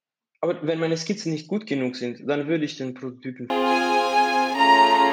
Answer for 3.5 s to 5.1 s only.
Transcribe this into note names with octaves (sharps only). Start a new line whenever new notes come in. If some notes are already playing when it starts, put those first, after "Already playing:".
Already playing: C4 F4 G#4
G#5
A3 C#4 F4 G#4 A#5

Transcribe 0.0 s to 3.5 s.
aber wenn meine Skizzen nicht gut genug sind, dann würde ich den Prototypen